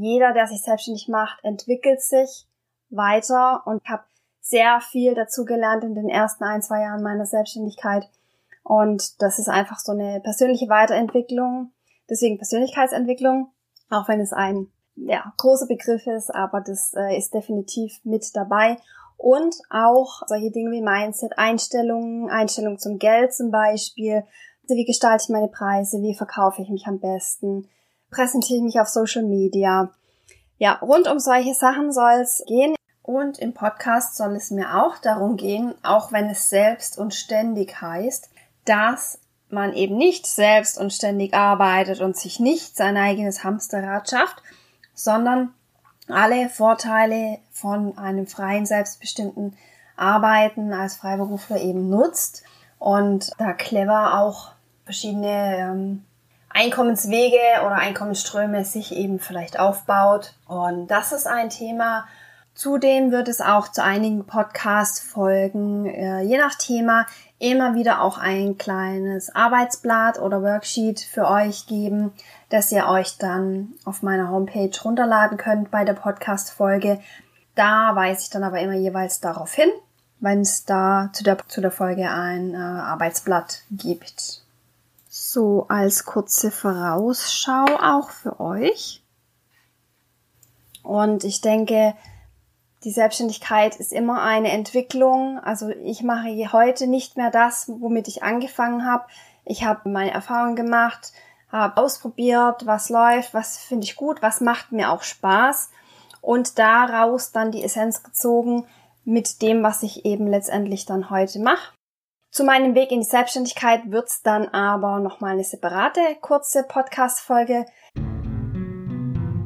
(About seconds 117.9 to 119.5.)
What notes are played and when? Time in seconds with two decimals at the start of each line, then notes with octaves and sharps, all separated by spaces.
117.96 F#1 D2 A2 C#3
118.24 G1 A2 C3
118.55 F#3
118.86 C3 B3
119.15 G2 A#2 E3 F3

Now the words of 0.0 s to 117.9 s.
jeder, der sich selbstständig macht, entwickelt sich weiter und habe sehr viel dazu gelernt in den ersten ein, zwei Jahren meiner Selbstständigkeit. Und das ist einfach so eine persönliche Weiterentwicklung. Deswegen Persönlichkeitsentwicklung, auch wenn es ein ja, großer Begriff ist, aber das äh, ist definitiv mit dabei. Und auch solche Dinge wie Mindset, Einstellungen, Einstellungen zum Geld zum Beispiel. Wie gestalte ich meine Preise? Wie verkaufe ich mich am besten? Präsentiere ich mich auf Social Media. Ja, rund um solche Sachen soll es gehen. Und im Podcast soll es mir auch darum gehen, auch wenn es selbst und ständig heißt, dass man eben nicht selbst und ständig arbeitet und sich nicht sein eigenes Hamsterrad schafft, sondern alle Vorteile von einem freien, selbstbestimmten Arbeiten als Freiberufler eben nutzt und da clever auch verschiedene ähm, Einkommenswege oder Einkommensströme sich eben vielleicht aufbaut. Und das ist ein Thema. Zudem wird es auch zu einigen Podcast-Folgen, äh, je nach Thema, immer wieder auch ein kleines Arbeitsblatt oder Worksheet für euch geben, das ihr euch dann auf meiner Homepage runterladen könnt bei der Podcast-Folge. Da weise ich dann aber immer jeweils darauf hin, wenn es da zu der, zu der Folge ein äh, Arbeitsblatt gibt. So als kurze Vorausschau auch für euch. Und ich denke, die Selbstständigkeit ist immer eine Entwicklung. Also ich mache heute nicht mehr das, womit ich angefangen habe. Ich habe meine Erfahrungen gemacht, habe ausprobiert, was läuft, was finde ich gut, was macht mir auch Spaß und daraus dann die Essenz gezogen mit dem, was ich eben letztendlich dann heute mache. Zu meinem Weg in die Selbstständigkeit wird es dann aber nochmal eine separate kurze Podcast-Folge